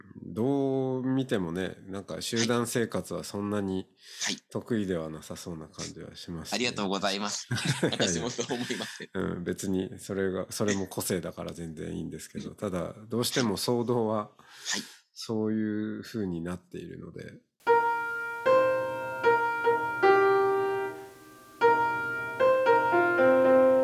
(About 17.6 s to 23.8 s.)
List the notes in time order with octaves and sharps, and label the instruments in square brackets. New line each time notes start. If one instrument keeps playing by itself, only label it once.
[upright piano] A#4
C5
A#4
A#4
G4
A#4
C5
A#4
F4
C4
C4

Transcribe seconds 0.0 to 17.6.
どう見てもね、なんか集団生活はそんなにはい得意ではなさそうな感じはします、ありがとうございます。私もそう思います。うん、別にそれが、それも個性だから全然いいんですけど、ただ、どうしても騒動は、はいそういう風になっているので、